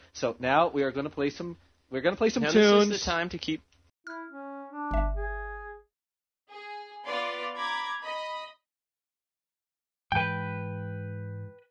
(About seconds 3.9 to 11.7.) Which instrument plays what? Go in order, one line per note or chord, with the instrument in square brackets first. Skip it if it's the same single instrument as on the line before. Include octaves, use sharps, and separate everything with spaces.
[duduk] E4 [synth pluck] F6
[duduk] C#4
D4
[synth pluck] G1 E5
[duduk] G#4
[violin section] G#4
B3 F4 B4 D5 C6
A#5 B5 D6 G#6
D#5 B5
[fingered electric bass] G#2 E3 G#3 [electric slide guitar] B4 G5